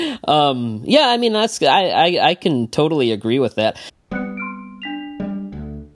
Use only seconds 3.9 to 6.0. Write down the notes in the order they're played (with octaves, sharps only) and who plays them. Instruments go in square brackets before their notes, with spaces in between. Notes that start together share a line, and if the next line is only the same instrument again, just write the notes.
[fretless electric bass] G3 B3 C4 [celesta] D#6 F#6 C#7
[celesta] C6 F6 D7
D4 B6 F7
[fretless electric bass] G3
D2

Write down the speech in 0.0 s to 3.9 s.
Um, yeah, I mean that's I, I I can totally agree with that.